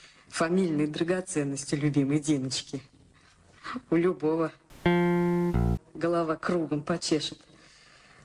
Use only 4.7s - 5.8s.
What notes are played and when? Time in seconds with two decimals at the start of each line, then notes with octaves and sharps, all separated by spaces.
4.86 F3
5.54 A#1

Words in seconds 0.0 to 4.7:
фамильной драгоценности любимой Диночки. У любого